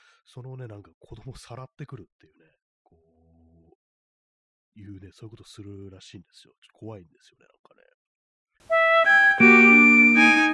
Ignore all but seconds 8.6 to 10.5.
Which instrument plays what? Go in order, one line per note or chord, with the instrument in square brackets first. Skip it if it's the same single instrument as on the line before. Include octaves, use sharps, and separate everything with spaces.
[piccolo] E5
[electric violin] G5 [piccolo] G#6
[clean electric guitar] A#3 [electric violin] F#4 G4 [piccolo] D7
[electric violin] D4
D#4 G#5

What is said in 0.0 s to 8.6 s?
そのね、なんか子供をさらってくるっていうね、こう、いうね、そういうことするらしいんですよ。ちょっと怖いんですよね、なんかね。